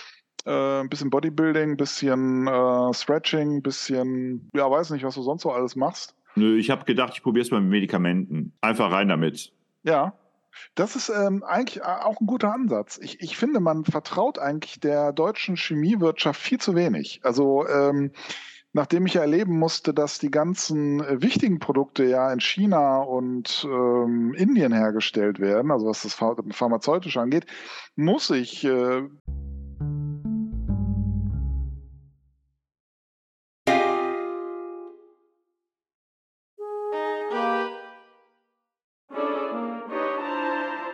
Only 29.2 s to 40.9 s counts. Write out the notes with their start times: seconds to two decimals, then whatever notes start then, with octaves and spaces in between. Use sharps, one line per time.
29.28 C#2
29.80 D3
30.25 A3
30.52 A1
30.68 A#1 G2 G3 G#3
31.30 C2 C#3
33.67 C4 F4 G4 G#4 D#5 F5
36.58 G#4
36.92 D#4
37.32 A#3 G4 B4
39.12 C#4 D4 E4 G#4 A4 D5
39.54 A#3
39.90 D4 D#4 G4 B4 C#5 D#5
40.20 D4 E4 F4 C5 A5 A#5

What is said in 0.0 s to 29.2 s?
Äh, ein bisschen Bodybuilding, ein bisschen äh, Stretching, ein bisschen, ja, weiß nicht, was du sonst so alles machst. Nö, ich habe gedacht, ich probiere es mal mit Medikamenten. Einfach rein damit. Ja. Das ist ähm, eigentlich äh, auch ein guter Ansatz. Ich, ich finde, man vertraut eigentlich der deutschen Chemiewirtschaft viel zu wenig. Also ähm, nachdem ich erleben musste, dass die ganzen äh, wichtigen Produkte ja in China und ähm, Indien hergestellt werden, also was das pharmazeutische angeht, muss ich äh,